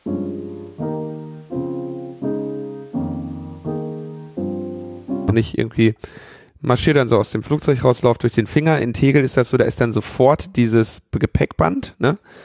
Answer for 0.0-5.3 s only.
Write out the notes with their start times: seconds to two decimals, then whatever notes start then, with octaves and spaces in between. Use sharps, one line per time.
0.06 G2 F3 G#3 C#4
0.78 D#3 A#3 D#4 G4 A#4
1.50 C#3 F3 C4 F4
2.22 C#3 G#3 D#4 G#4
2.93 F2 D#3 A#3 C#4
3.64 D#3 A#3 D#4 G#4
4.37 G2 F3 C4
5.08 C3 G3 C#4 F4